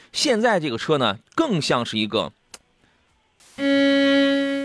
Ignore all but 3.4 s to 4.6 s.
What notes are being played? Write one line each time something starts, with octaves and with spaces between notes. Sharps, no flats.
C#4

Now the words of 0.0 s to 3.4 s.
现在这个车呢，更像是一个